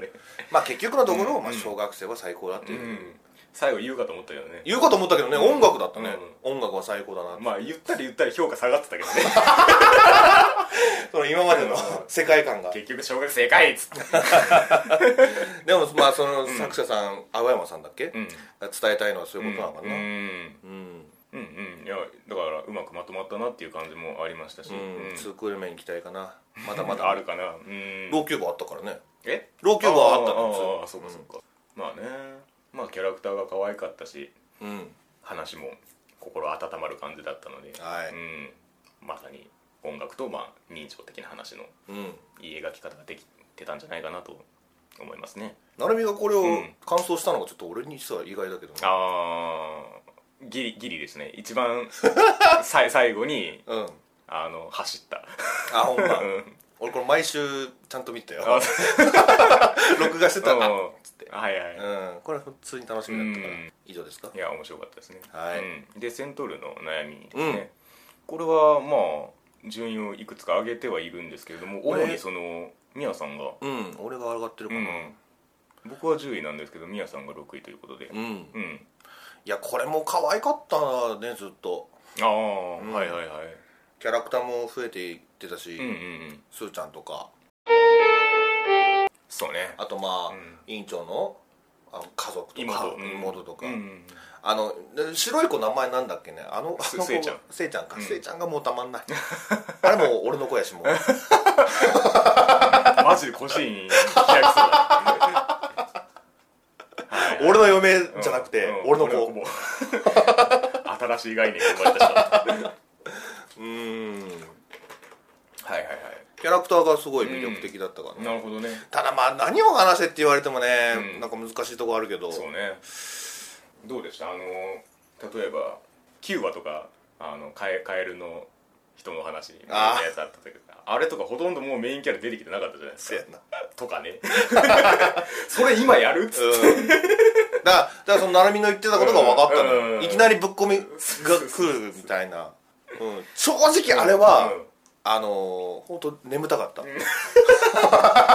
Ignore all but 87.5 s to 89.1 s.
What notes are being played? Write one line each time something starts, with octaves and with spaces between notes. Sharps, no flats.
A#4
A4
A4
G4